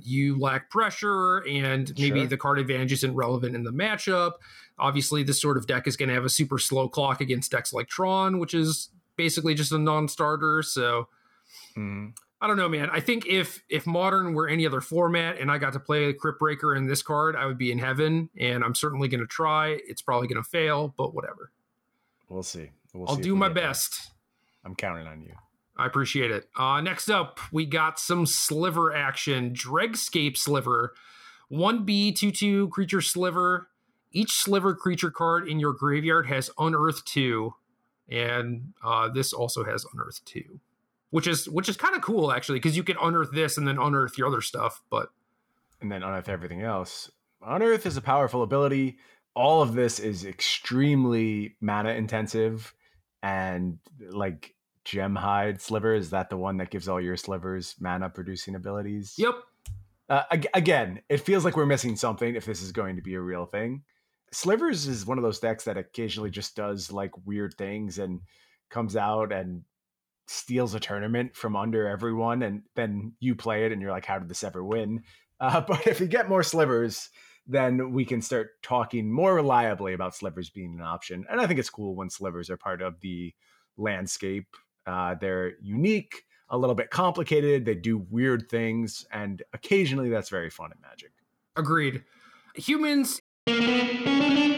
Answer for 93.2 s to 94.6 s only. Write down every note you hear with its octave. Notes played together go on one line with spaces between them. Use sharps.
A#3
A#3
B3
C#4
D4
C#4
D4